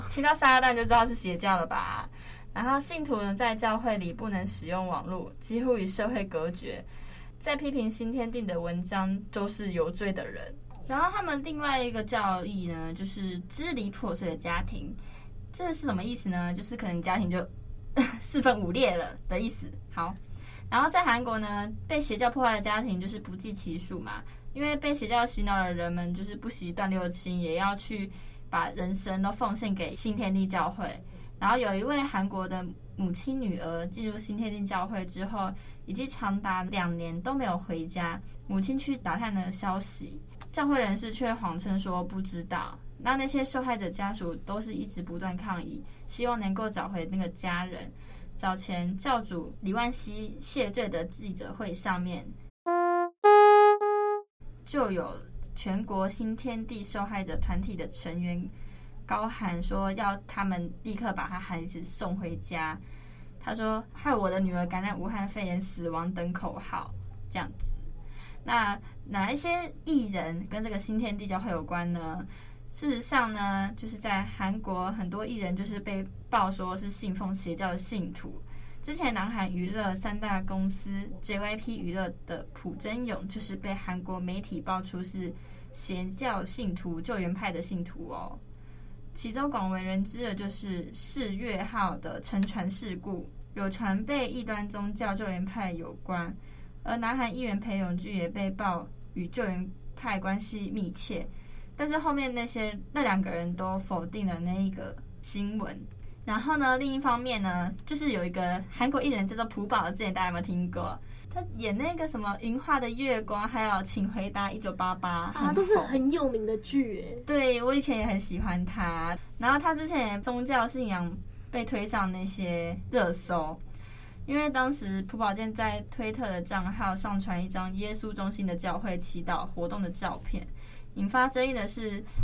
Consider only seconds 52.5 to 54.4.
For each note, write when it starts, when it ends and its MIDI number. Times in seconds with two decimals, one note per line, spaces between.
52.67 53.04 65
53.25 53.73 68
53.81 54.17 68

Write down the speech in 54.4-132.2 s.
就有。全国新天地受害者团体的成员高喊说：“要他们立刻把他孩子送回家。”他说：“害我的女儿感染武汉肺炎死亡”等口号这样子。那哪一些艺人跟这个新天地教会有关呢？事实上呢，就是在韩国很多艺人就是被爆说是信奉邪教的信徒。之前南韩娱乐三大公司 JYP 娱乐的朴真勇就是被韩国媒体爆出是 邪教信徒、救援派的信徒哦。其中广为人知的就是世越号的沉船事故，有船被异端宗教救援派有关。而南韩议员裴勇俊也被曝与救援派关系密切，但是后面那些那两个人都否定了那一个新闻。然后呢，另一方面呢，就是有一个韩国艺人叫做朴宝剑，大家有没有听过？他演那个什么《云画的月光》，还有《请回答一九八八》啊，都是很有名的剧。对，我以前也很喜欢他。然后他之前宗教信仰被推上那些热搜。因为当时朴宝剑在推特的账号上传一张耶稣中心的教会祈祷活动的照片，引发争议的是，